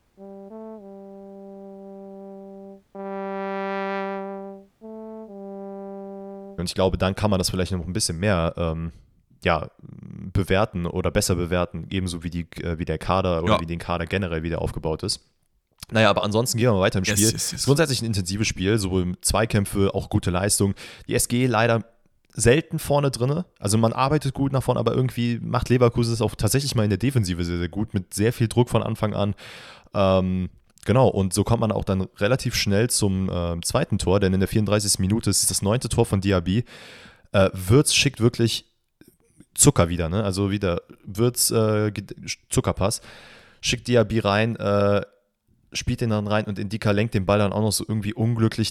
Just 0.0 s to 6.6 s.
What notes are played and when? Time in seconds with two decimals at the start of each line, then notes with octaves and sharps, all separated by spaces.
0.18 G3
0.50 A3
0.80 G3
2.96 G3
4.82 A3
5.29 G3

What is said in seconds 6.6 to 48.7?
Und ich glaube, dann kann man das vielleicht noch ein bisschen mehr ähm, ja, bewerten oder besser bewerten, ebenso wie, die, äh, wie der Kader oder ja. wie den Kader generell wieder aufgebaut ist. Naja, aber ansonsten gehen wir mal weiter im Spiel. Yes, yes, yes. Grundsätzlich ein intensives Spiel, sowohl Zweikämpfe, auch gute Leistung. Die SG leider selten vorne drin. Also man arbeitet gut nach vorne, aber irgendwie macht Leverkusen es auch tatsächlich mal in der Defensive sehr, sehr gut, mit sehr viel Druck von Anfang an. Ähm, Genau, und so kommt man auch dann relativ schnell zum äh, zweiten Tor, denn in der 34. Minute ist das neunte Tor von Diaby. Äh, Würz schickt wirklich Zucker wieder, ne? Also wieder Würz äh, Zuckerpass, schickt Diaby rein, äh, spielt den dann rein und Indika lenkt den Ball dann auch noch so irgendwie unglücklich